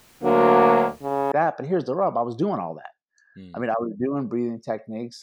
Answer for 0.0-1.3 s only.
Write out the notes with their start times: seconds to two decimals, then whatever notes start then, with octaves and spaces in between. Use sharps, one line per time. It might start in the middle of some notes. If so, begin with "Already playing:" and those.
0.23 D2 D3 F#3 A#3
1.02 C#3